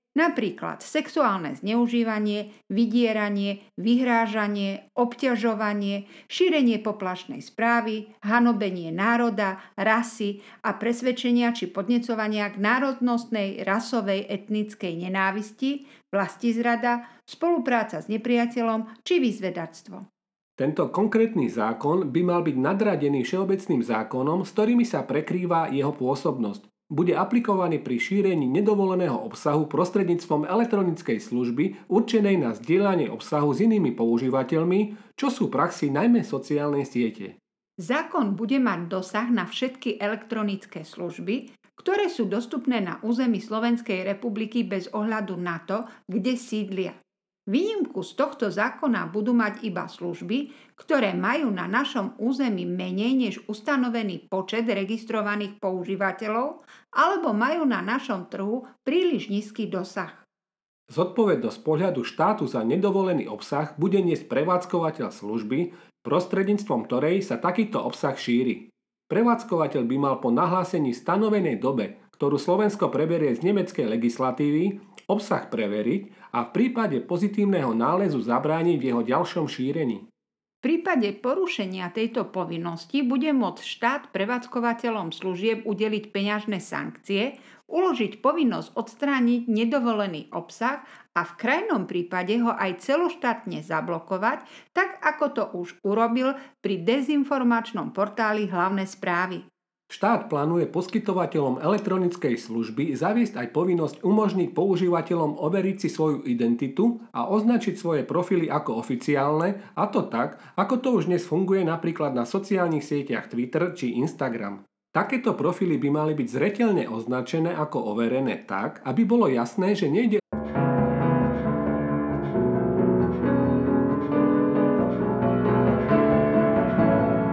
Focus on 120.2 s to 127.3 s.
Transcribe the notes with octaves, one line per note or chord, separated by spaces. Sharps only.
D2
C#3 E3 B3
D2
C#3 E3 B3
D2
D3 A3
D2
D3 A3
C#2
B2 F#3 A3
C#2
B2 F#3 A3
E2
B2 G#3 C#4
E2
B2 G#3 C#4
D3
G#3 B3 D4
D3
G#3 B3 D4
B1
B2 G#3
B1
B2 G#3
D2
D3 A3 E4
D2
D3 A3 E4
B1
A2 E3 A3 C#4
B1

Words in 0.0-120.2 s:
Napríklad sexuálne zneužívanie, vydieranie, vyhrážanie, obťažovanie, šírenie poplašnej správy, hanobenie národa, rasy a presvedčenia či podnecovania k národnostnej, rasovej, etnickej nenávisti, vlastizrada, spolupráca s nepriateľom či vyzvedactvo. Tento konkrétny zákon by mal byť nadradený všeobecným zákonom, s ktorými sa prekrýva jeho pôsobnosť bude aplikovaný pri šírení nedovoleného obsahu prostredníctvom elektronickej služby určenej na zdieľanie obsahu s inými používateľmi, čo sú praxi najmä sociálnej siete. Zákon bude mať dosah na všetky elektronické služby, ktoré sú dostupné na území Slovenskej republiky bez ohľadu na to, kde sídlia. Výnimku z tohto zákona budú mať iba služby, ktoré majú na našom území menej než ustanovený počet registrovaných používateľov alebo majú na našom trhu príliš nízky dosah. Zodpovednosť pohľadu štátu za nedovolený obsah bude niesť prevádzkovateľ služby, prostredníctvom ktorej sa takýto obsah šíri. Prevádzkovateľ by mal po nahlásení stanovenej dobe, ktorú Slovensko preberie z nemeckej legislatívy, obsah preveriť a v prípade pozitívneho nálezu zabrániť v jeho ďalšom šírení. V prípade porušenia tejto povinnosti bude môcť štát prevádzkovateľom služieb udeliť peňažné sankcie, uložiť povinnosť odstrániť nedovolený obsah a v krajnom prípade ho aj celoštátne zablokovať, tak ako to už urobil pri dezinformačnom portáli hlavné správy. Štát plánuje poskytovateľom elektronickej služby zaviesť aj povinnosť umožniť používateľom overiť si svoju identitu a označiť svoje profily ako oficiálne, a to tak, ako to už dnes funguje napríklad na sociálnych sieťach Twitter či Instagram. Takéto profily by mali byť zreteľne označené ako overené tak, aby bolo jasné, že nejde